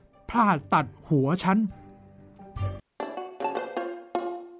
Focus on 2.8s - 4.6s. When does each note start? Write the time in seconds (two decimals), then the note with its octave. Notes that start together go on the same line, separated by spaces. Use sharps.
3.00 D4 E4
3.17 F#4
3.40 C#3 F#3 A5
3.55 F3 B4 C5
3.77 F4 C5 C#5
4.15 F4